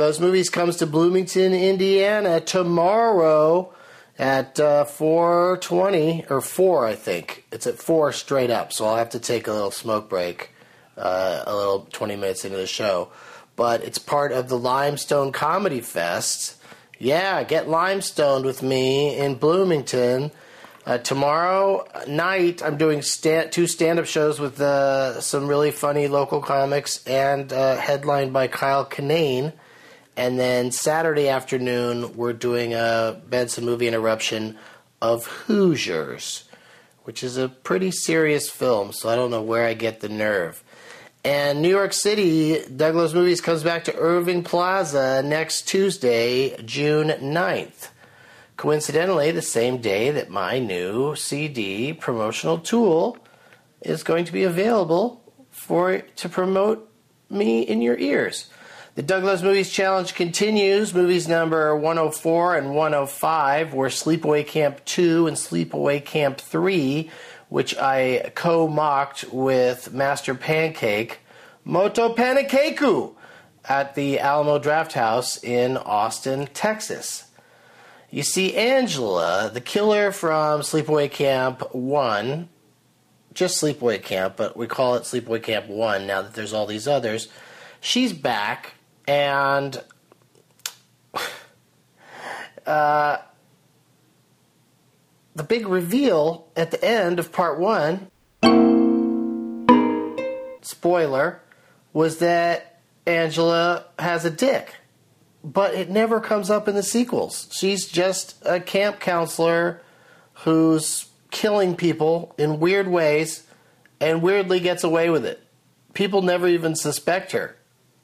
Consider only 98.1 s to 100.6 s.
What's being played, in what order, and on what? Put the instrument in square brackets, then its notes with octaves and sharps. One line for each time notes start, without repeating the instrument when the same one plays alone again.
[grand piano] A#3 [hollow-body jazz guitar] C4 E4 F#5 [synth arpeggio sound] E5 G5 C#6
[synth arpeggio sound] B3 [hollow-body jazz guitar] D#4 G#4 A#4
[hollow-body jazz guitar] C5